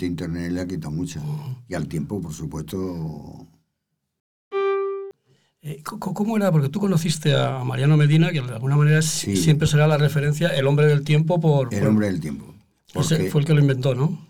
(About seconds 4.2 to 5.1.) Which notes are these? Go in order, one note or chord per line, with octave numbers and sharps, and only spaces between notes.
G4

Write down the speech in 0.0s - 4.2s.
Internet le ha quitado mucha. Y al tiempo, por supuesto,